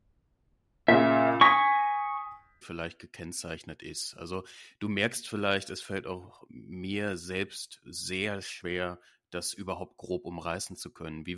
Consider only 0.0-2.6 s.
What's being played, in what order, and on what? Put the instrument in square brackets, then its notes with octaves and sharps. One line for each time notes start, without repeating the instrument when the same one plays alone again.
[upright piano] A#2 C#3 [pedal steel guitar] E5
[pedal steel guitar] G#5 C#6 [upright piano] D#6 A#6 B6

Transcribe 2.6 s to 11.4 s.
vielleicht gekennzeichnet ist. Also du merkst vielleicht, es fällt auch mir selbst sehr schwer, das überhaupt grob umreißen zu können. Wie